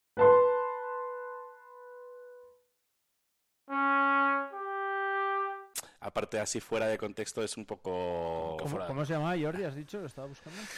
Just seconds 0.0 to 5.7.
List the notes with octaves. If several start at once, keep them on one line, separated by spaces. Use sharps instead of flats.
B4 A5 C6
C#4
G4